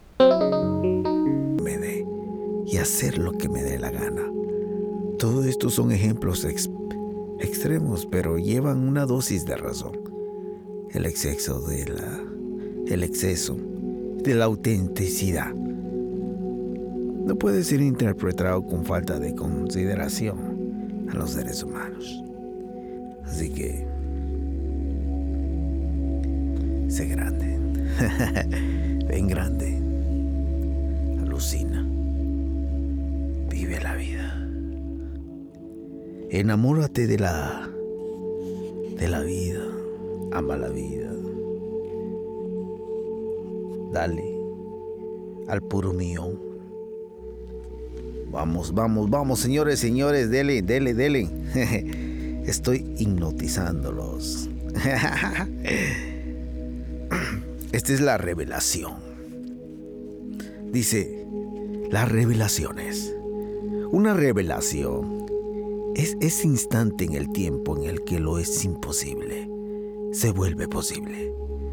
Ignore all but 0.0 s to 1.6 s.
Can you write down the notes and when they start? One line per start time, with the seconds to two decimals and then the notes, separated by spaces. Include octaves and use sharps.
0.20 F#3 C4
0.31 E4
0.41 C#3 D#4
0.52 D#4
0.62 F#2
0.84 F#3
1.04 F#3 D#4
1.26 C#3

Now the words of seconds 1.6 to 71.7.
me dé y hacer lo que me dé la gana. Todo esto son ejemplos ex extremos, pero llevan una dosis de razón. El exceso de la el exceso de la autenticidad no puede ser interpretado con falta de consideración a los seres humanos. Así que sé grande. Ven grande. Alucina. Vive la vida. Enamórate de la de la vida. Ama la vida. Dale al puro mío. Vamos, vamos, vamos, señores, señores, dele, dele, dele. Estoy hipnotizándolos. Esta es la revelación. Dice, las revelaciones. Una revelación es ese instante en el tiempo en el que lo es imposible, se vuelve posible.